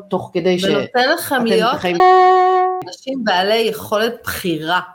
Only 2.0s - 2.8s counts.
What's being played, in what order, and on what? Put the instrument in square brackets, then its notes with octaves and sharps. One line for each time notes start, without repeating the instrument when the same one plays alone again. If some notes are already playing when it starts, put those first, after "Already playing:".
Already playing: [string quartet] F#4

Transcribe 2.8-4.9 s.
אנשים בעלי יכולת בחירה.